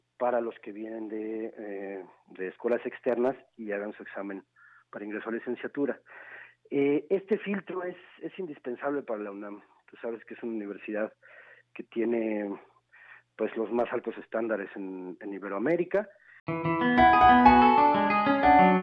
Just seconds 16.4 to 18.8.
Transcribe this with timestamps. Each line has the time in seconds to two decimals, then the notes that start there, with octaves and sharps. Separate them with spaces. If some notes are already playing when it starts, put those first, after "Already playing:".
16.48 E3
16.65 E3
16.81 B3
16.98 E4 F#5
17.13 G#4
17.21 F#5
17.29 B3
17.45 F#4 G#5
17.62 A4
17.78 D4
17.94 G#3
18.10 G#4
18.26 C#4
18.43 D4 F#5
18.59 F#3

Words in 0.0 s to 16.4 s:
para los que vienen de, eh, de escuelas externas y hagan su examen para ingreso a licenciatura. este filtro es, es indispensable para la UNAM. Tú sabes que es una universidad que tiene pues los más altos estándares en, Iberoamérica